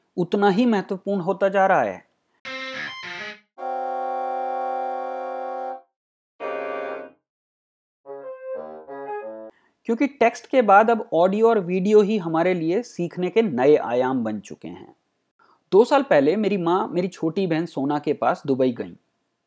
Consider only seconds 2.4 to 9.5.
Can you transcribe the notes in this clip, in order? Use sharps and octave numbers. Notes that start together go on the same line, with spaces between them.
C4
C4
D2
C6
F3
G#3
C4 D#4 F#4 C#5 F5 G5
F2 C#3 A#3 D#4 G4
C#3
C5
D#2
C#3
G#4
A2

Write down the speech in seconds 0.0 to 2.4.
उतना ही महत्वपूर्ण होता जा रहा है।